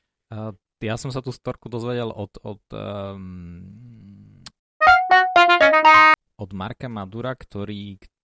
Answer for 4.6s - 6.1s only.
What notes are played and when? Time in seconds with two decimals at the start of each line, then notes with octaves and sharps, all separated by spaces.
4.81 D#5
4.87 F5 F#5
5.11 F#4 F#5
5.36 F4 F5
5.49 F4
5.61 C#4 D#5
5.73 D#4
5.85 D#4 A#5
5.94 C6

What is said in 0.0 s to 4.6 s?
Uh, ja som sa tú storku dozvedel od, od, um,